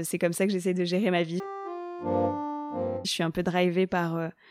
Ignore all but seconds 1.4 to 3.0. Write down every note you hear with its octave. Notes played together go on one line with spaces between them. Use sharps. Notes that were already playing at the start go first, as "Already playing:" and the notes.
Already playing: G4
F4
G2 F3 A#3 D4
G2 F3 A#3 C4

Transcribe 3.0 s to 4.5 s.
Je suis un peu drivée par euh,